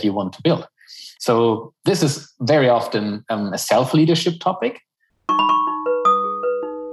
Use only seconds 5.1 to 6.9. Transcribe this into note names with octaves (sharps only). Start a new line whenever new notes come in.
D#4 C#6
B5
D#4 C#6
D#4
B4
B4 D#6
G#4
B4
D#4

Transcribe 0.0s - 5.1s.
you want to build. So this is very often um, a self leadership topic,